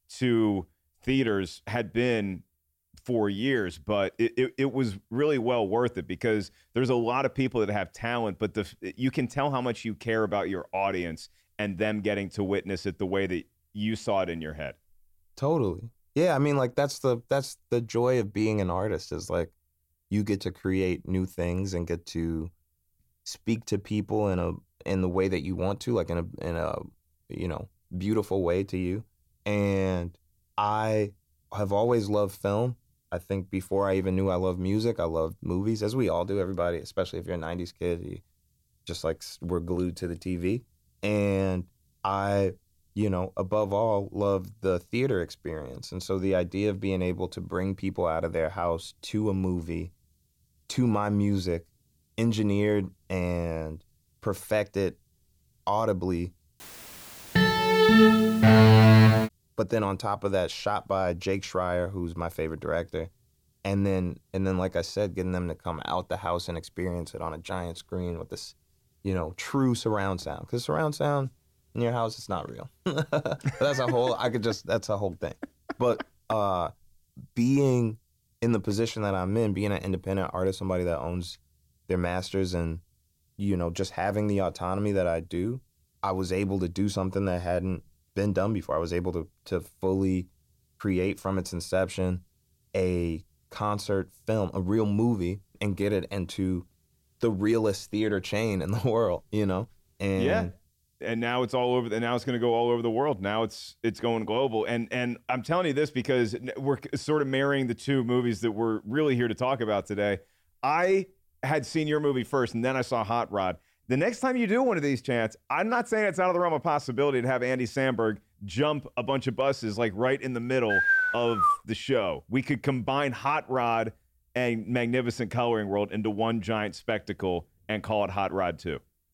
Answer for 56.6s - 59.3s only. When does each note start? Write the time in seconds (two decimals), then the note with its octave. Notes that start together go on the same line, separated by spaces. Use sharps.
57.36 F#3 A4
57.89 A3
58.43 A2 A4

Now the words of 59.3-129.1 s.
but then on top of that, shot by Jake Schreier, who's my favorite director. And then, and then, like I said, getting them to come out the house and experience it on a giant screen with this, you know, true surround sound. Because surround sound in your house, it's not real. that's a whole. I could just. That's a whole thing. But uh, being in the position that I'm in, being an independent artist, somebody that owns their masters, and you know, just having the autonomy that I do, I was able to do something that hadn't been done before. I was able to to fully create from its inception a concert film, a real movie, and get it into the realest theater chain in the world. You know, and yeah. And now it's all over. And now it's going to go all over the world. Now it's it's going global. And and I'm telling you this because we're sort of marrying the two movies that we're really here to talk about today. I had seen your movie first, and then I saw Hot Rod. The next time you do one of these, Chance, I'm not saying it's out of the realm of possibility to have Andy Samberg jump a bunch of buses like right in the middle of the show. We could combine Hot Rod and Magnificent Coloring World into one giant spectacle and call it Hot Rod 2.